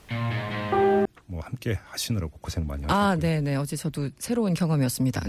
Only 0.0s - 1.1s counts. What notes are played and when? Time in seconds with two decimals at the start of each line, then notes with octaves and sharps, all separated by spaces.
0.11 A#2
0.31 G#2
0.51 G#2
0.72 G4